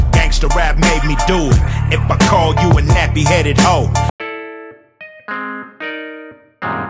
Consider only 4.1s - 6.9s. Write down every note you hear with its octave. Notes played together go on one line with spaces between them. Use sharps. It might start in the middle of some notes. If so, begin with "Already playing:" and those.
E4 A4 D5
D#5
G#3 C4
D#4 A#4 D5
F#2 A#2 D#3 G3 G#3 C4